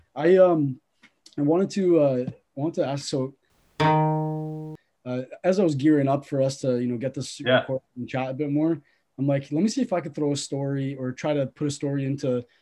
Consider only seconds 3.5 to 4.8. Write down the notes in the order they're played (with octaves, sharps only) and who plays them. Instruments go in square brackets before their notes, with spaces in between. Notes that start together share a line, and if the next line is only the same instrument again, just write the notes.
[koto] D#3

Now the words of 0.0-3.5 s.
I um I wanted to uh wanted to ask so